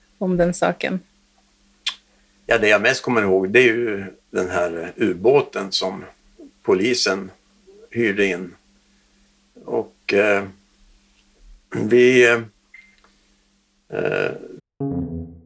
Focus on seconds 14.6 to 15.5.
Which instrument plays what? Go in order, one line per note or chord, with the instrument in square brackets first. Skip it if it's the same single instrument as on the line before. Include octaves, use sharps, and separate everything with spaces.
[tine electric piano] C#3
F2
E2